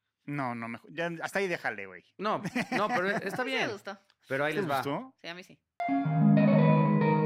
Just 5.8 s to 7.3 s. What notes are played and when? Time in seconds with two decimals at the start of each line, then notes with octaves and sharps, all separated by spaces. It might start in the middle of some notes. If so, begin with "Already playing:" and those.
Already playing: F5
5.88 C#4
6.05 D#3
6.21 G#3
6.37 B3 D#5
6.48 C#5
6.53 D#3
6.58 B4
6.69 D#3
6.85 G#3
7.01 D#3 A#4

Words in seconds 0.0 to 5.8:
No, no, mejor. Ya, hasta ahí déjale, güey. No, no, pero está bien. me gustó. Pero ahí ¿Te les va. gustó? Sí, a mí sí.